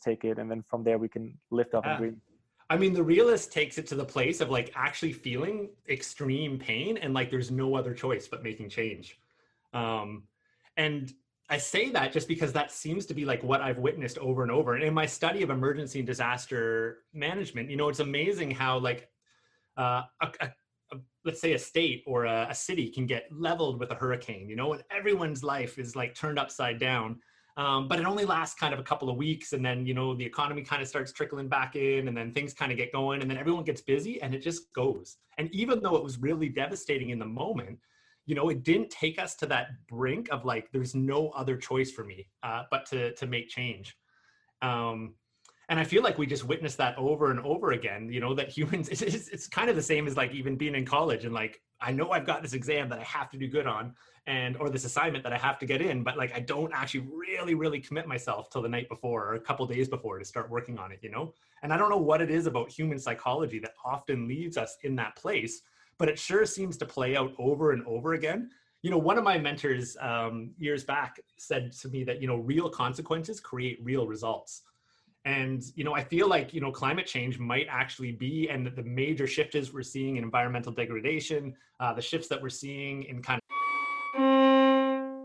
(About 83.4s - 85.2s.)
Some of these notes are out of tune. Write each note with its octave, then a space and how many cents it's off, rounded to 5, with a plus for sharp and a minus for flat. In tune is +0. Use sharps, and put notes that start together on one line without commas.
C#6 +45
C4 +35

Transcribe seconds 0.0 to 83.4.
take it and then from there we can lift up yeah. and green I mean, the realist takes it to the place of like actually feeling extreme pain and like there's no other choice but making change. Um, and I say that just because that seems to be like what I've witnessed over and over. And in my study of emergency and disaster management, you know, it's amazing how like uh, a, a, a, let's say a state or a, a city can get leveled with a hurricane, you know, and everyone's life is like turned upside down. Um, but it only lasts kind of a couple of weeks and then you know the economy kind of starts trickling back in and then things kind of get going and then everyone gets busy and it just goes and even though it was really devastating in the moment you know it didn't take us to that brink of like there's no other choice for me uh, but to to make change um, and i feel like we just witnessed that over and over again you know that humans it's, it's, kind of the same as like even being in college and like i know i've got this exam that i have to do good on and or this assignment that I have to get in, but like I don't actually really, really commit myself till the night before or a couple days before to start working on it, you know? And I don't know what it is about human psychology that often leaves us in that place, but it sure seems to play out over and over again. You know, one of my mentors um, years back said to me that, you know, real consequences create real results and you know i feel like you know climate change might actually be and the major shifts we're seeing in environmental degradation uh, the shifts that we're seeing in kind